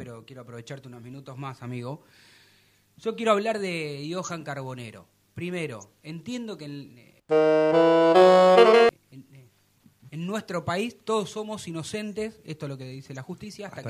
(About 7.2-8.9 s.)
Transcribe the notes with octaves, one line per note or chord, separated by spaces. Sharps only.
D#3
E3
F#3
A#3
A3
A#3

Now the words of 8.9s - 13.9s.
en- en nuestro país todos somos inocentes, esto es lo que dice la justicia, hasta, Hasta